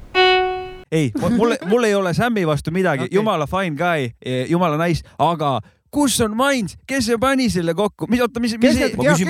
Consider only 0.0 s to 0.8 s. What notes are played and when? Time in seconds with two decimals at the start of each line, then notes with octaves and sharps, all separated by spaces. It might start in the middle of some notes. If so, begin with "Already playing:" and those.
0.15 F#4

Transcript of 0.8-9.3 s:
ei, mul, mul ei ole Sam'i vastu midagi okay., jumala fine guy, jumala nice, aga kus on Mainz, kes see pani selle kokku, mis, oota, mis, mis see